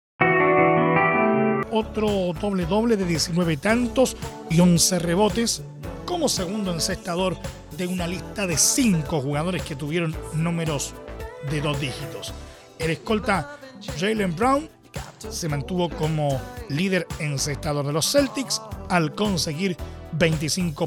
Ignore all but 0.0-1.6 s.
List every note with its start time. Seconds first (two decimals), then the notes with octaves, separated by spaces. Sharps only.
0.21 E3 F#4
0.40 D4
0.58 E3
0.77 B3
0.96 E4 G4
1.15 A3
1.33 C#3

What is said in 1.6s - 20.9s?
otro doble-doble de 19 tantos y 11 rebotes como segundo encestador de una lista de 5 jugadores que tuvieron números de dos dígitos. El escolta Jalen Brown se mantuvo como líder encestador de los Celtics al conseguir 25